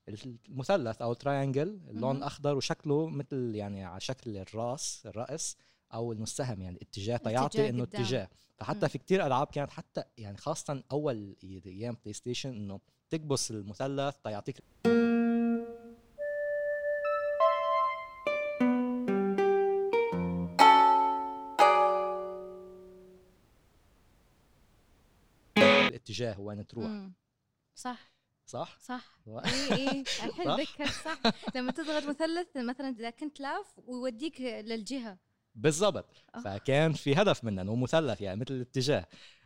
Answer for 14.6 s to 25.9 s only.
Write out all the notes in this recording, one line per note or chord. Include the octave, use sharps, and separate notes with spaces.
A#3
D5
E6
E5 C6
D5
B3
G3
G4
A#4
F2
C#4 F#4 A4
F#3 G#4 D5
G#3 B3 G#4 C#5